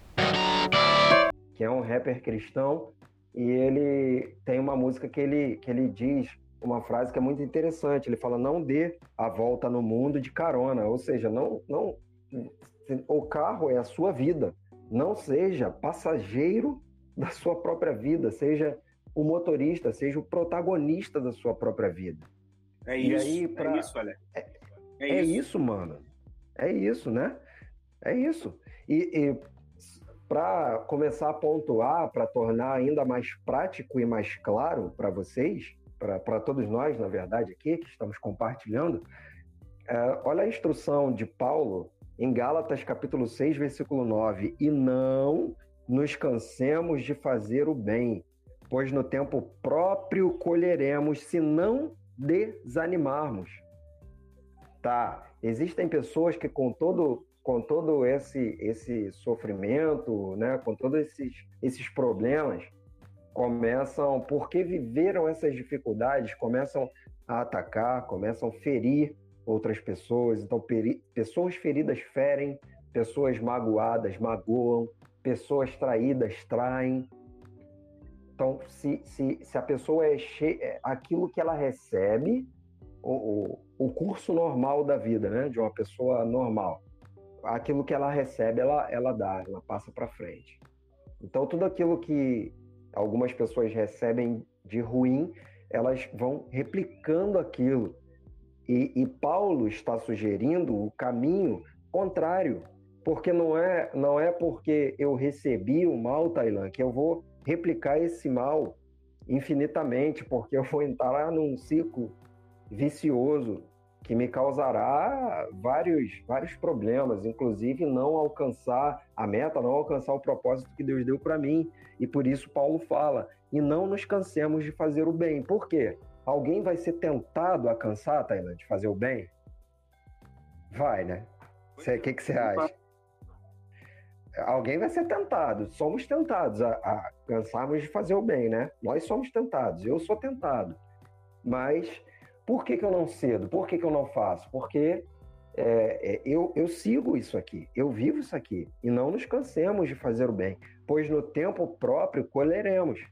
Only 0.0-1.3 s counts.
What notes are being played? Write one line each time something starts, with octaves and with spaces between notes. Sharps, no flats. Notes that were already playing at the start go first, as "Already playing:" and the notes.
G2 D#3 F#3 D#5
D3 A#5
D2 E4 D5
E4 C5 C#5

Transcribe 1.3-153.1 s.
que é um rapper cristão, e ele tem uma música que ele, que ele diz uma frase que é muito interessante. Ele fala: "Não dê a volta no mundo de carona", ou seja, não não o carro é a sua vida. Não seja passageiro da sua própria vida, seja o motorista, seja o protagonista da sua própria vida. É isso, aí, é pra... é isso, Alex. É, é, é isso. isso. mano. É isso, né? É isso. E, e para começar a pontuar, para tornar ainda mais prático e mais claro para vocês, para todos nós, na verdade, aqui, que estamos compartilhando, é, olha a instrução de Paulo em Gálatas capítulo 6, versículo 9. E não nos cansemos de fazer o bem, pois no tempo próprio colheremos se não desanimarmos. Tá, existem pessoas que com todo com todo esse esse sofrimento, né, com todos esses esses problemas, começam porque viveram essas dificuldades, começam a atacar, começam a ferir outras pessoas. Então, peri pessoas feridas ferem, pessoas magoadas magoam, pessoas traídas traem. Então, se, se, se a pessoa é cheia, é aquilo que ela recebe, o, o, o curso normal da vida, né, de uma pessoa normal, aquilo que ela recebe, ela, ela dá, ela passa para frente. Então, tudo aquilo que algumas pessoas recebem de ruim, elas vão replicando aquilo. E, e Paulo está sugerindo o caminho contrário, porque não é, não é porque eu recebi o mal, Tailã, que eu vou replicar esse mal infinitamente, porque eu vou entrar num ciclo vicioso que me causará vários, vários problemas, inclusive não alcançar a meta, não alcançar o propósito que Deus deu para mim. E por isso Paulo fala: e não nos cansemos de fazer o bem. Por quê? Alguém vai ser tentado a cansar, Tailã, de fazer o bem? Vai, né? O que, que você acha? Alguém vai ser tentado. Somos tentados a, a cansarmos de fazer o bem, né? Nós somos tentados. Eu sou tentado. Mas por que, que eu não cedo? Por que, que eu não faço? Porque é, é, eu, eu sigo isso aqui, eu vivo isso aqui. E não nos cansemos de fazer o bem, pois no tempo próprio colheremos.